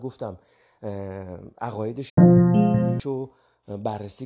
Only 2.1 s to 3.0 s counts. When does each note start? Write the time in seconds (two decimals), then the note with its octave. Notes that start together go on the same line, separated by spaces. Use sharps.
2.17 B2 F3
2.37 B2
2.54 G#3
2.74 B2